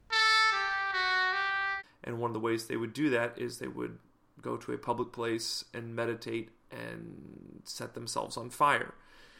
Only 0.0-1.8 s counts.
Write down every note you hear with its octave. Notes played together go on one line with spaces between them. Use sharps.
A4
G4
F#4
G4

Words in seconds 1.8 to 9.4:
And one of the ways they would do that is they would go to a public place and meditate and set themselves on fire